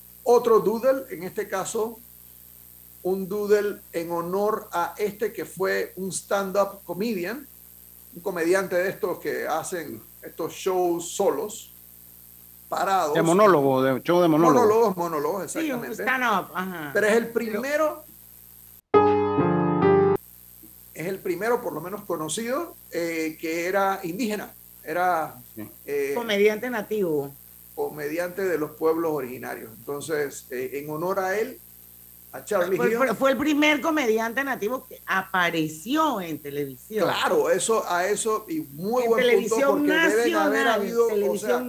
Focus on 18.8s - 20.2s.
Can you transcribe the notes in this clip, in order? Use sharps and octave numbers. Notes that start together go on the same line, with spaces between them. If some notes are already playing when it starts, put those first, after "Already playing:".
G2 G#4
D3 F3
G2 G4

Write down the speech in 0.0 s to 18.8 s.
Otro doodle, en este caso un doodle en honor a este que fue un stand-up comedian, un comediante de estos que hacen estos shows solos, parados. De monólogo, de show de monólogo. Monólogos, monólogos, exactamente. Sí, stand-up, Pero es el primero,